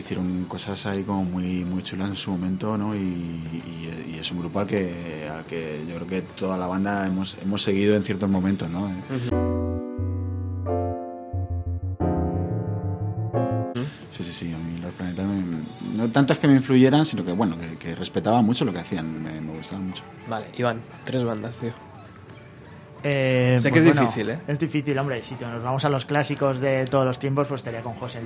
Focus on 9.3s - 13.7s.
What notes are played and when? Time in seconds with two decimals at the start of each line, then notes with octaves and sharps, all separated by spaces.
9.31 F2 B3 D4 F#4
9.98 F#2
10.66 C4 F4 A4 D5
11.33 F#2
11.50 F2
11.66 F2
11.82 F#2
12.00 F2 D3 F3 G#3 C4 D#4
12.17 E2
12.34 F#2
12.50 A2
12.67 G#2
12.83 G2
13.00 G#2
13.17 A2
13.33 A#2 G#3 C4 F4 G#4 C#5
13.51 A2